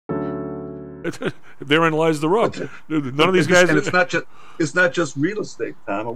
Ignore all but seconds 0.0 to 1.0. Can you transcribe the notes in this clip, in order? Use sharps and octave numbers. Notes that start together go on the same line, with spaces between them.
D2 D3 F#3 C#4 A4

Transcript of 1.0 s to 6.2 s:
Therein lies the rub. None of these guys. And it's not just it's not just real estate, Tom.